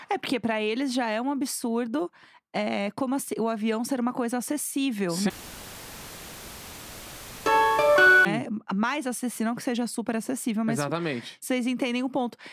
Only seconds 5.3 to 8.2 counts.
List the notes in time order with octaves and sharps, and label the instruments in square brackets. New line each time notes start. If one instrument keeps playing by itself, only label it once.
[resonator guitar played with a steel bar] A4 C#5
D5
[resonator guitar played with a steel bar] F#4 [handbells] F#6